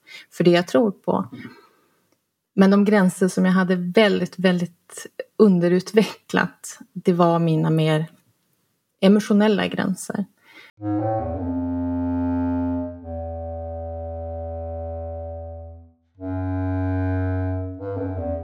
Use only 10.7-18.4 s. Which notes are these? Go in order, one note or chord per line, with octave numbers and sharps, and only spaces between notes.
G#2
A2
E2
F#2
F2
E2
F#2
G2
F#2
E2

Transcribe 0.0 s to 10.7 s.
för det jag tror på. Men de gränser som jag hade väldigt, väldigt underutvecklat, det var mina mer emotionella gränser.